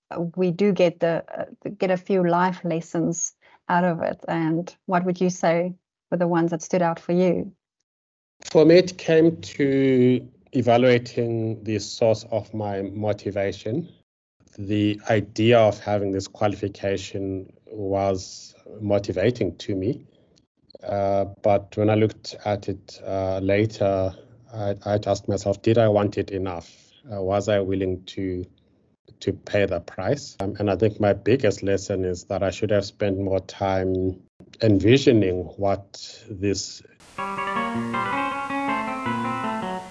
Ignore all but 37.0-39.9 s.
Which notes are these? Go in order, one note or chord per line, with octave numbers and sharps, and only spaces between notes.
G3 C#5
G3 C#5
D5
A#3 C#5
A#2
G3 C5
B4
C#4 C5
C#4
C#4
A3 C5
C4
A#2 B4
C4
A3
F#3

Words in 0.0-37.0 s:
we do get the uh, get a few life lessons out of it. And what would you say were the ones that stood out for you? For me, it came to evaluating the source of my motivation. The idea of having this qualification was motivating to me. Uh, but when I looked at it uh, later, I, I asked myself, did I want it enough? Uh, was I willing to to pay the price? Um, and I think my biggest lesson is that I should have spent more time envisioning what this